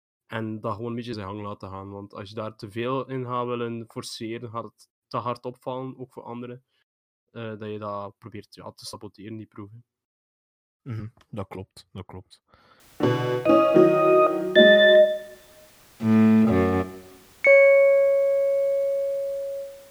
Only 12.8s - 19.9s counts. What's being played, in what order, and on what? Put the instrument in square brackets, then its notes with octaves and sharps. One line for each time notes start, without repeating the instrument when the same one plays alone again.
[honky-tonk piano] B2 D3
[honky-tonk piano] E3 C#4 [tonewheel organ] D#5
[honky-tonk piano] D#3 E3 F#3
[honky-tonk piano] F#3 G#3 [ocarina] D#5 [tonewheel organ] A6
[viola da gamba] A2
F#2
[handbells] C#5 C#7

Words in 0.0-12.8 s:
En dat gewoon een beetje zijn gang laten gaan. Want als je daar te veel in gaat willen forceren, gaat het te hard opvallen, ook voor anderen. eh, dat je dat probeert ja, te saboteren, die proeven. Mhm, Dat klopt, dat klopt.